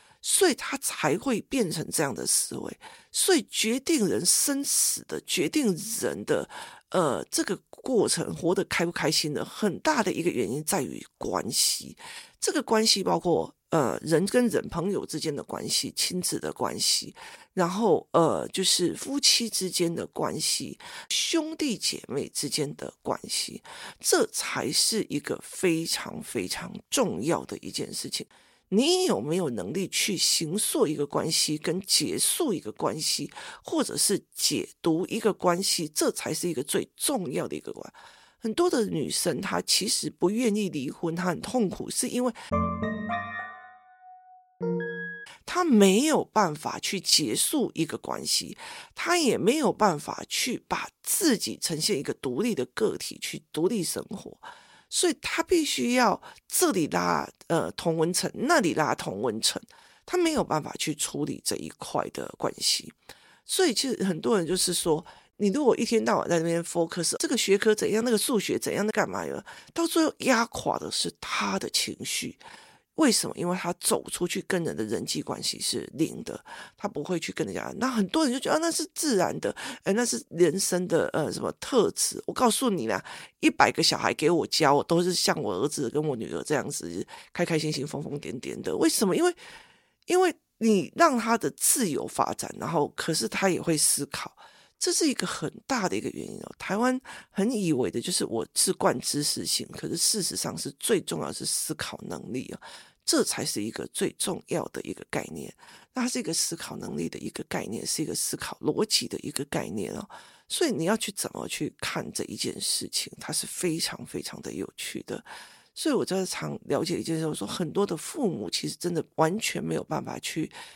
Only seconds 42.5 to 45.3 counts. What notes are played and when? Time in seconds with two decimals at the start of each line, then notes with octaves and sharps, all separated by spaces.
42.51 F2 A3 D5 C6 D6
42.82 G2 A3 D#5 A#6
43.09 F5 C6 D6 D#6 A6 A#6
43.39 F#5
44.61 F3 A#4
44.80 G#6